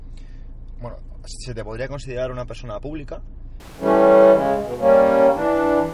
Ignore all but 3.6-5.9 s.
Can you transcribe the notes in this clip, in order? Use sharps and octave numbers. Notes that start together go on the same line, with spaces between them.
E3 G3 A3 C#4
C#3 G#3
B2
G3 A#3 C#4
E3 D4